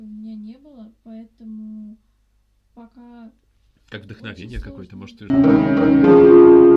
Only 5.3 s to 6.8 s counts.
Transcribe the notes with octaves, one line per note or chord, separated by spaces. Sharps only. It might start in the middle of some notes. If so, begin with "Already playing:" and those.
Already playing: C3 C#4
D#3 G#3
C#3
C#4
D#3
C#4
F3 G#4
F4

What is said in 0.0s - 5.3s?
у меня не было, поэтому пока Как вдохновение какое-то, может,